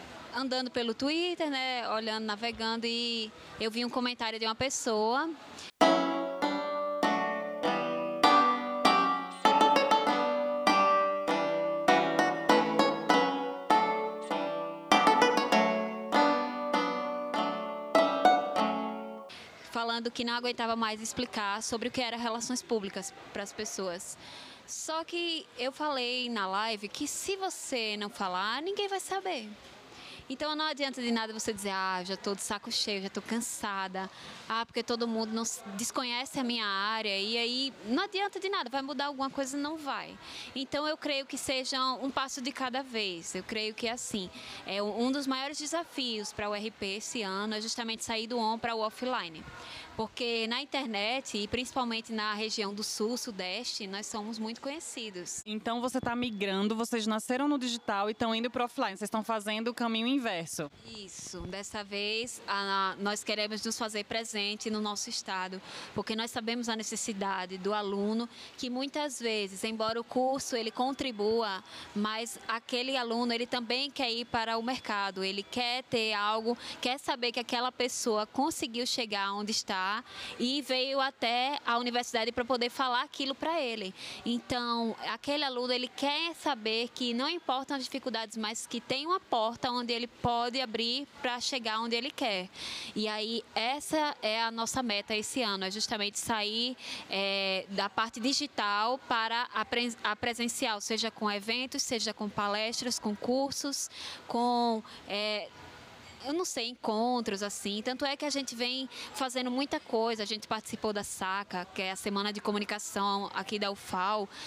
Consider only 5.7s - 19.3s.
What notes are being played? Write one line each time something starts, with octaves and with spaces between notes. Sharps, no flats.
F#3 C#4 E4
G3 D4
F#3 A3 D4 F#4
E3 G3 B3
G3 B3 D4 G4
F#3 C#4 G4
G3 C#4 A4
A4
C#5
A4
G3 B3 D4
G3 D4 G4
E3 G3 D4
E3 G3 C#4 F#4
F#4
E3 A3 C#4 B4
C#5
F#3 C#4 B4
F#3 A3 D4 A4
E3 G3 D4
F#3 B3 D4 G4
A4
B4
C#5
F#3 A3 C#5
G3 B3 D4
F#3 B3 D4
F#3 A3 D4
G3 C#4 E5
F#5
F#3 A3 C#4